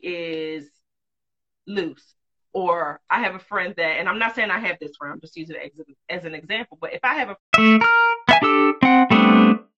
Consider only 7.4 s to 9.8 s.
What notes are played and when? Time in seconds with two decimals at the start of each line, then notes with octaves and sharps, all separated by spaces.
7.54 A3 E5
7.81 A#4 F6
8.29 B3 E5 G#5
8.42 D4 G4 A4 E6
8.83 C4 F#5
9.10 G3 A3 B3 C4 D4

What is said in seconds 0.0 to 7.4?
is loose, or I have a friend that, and I'm not saying I have this friend, I'm just using it as, as an example. But if I have a